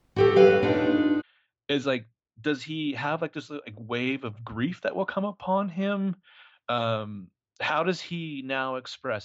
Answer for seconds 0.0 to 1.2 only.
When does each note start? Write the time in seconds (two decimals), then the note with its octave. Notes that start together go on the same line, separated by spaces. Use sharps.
0.16 F#4 G4 A4
0.36 C#4 B4 F5
0.63 D4 D#4 F4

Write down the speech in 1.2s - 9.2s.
Is like, does he have like this like wave of grief that will come upon him? Um, how does he now express?